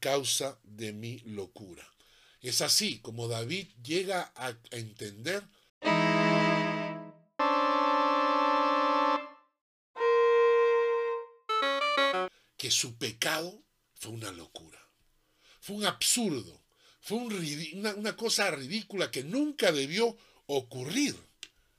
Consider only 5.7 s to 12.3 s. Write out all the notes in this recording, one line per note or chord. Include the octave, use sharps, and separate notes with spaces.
E3 G#3 D#4 E4
C#4 D4 C5 A5 E6
A#4 C5
A4
C#4
D5
C#4
F#3